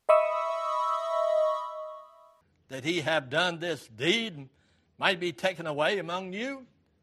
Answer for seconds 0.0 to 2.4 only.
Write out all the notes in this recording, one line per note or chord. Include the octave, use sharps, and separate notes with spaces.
D#5 E5 B5 C#6 D#6 E6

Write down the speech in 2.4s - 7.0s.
that he have done this deed might be taken away among you?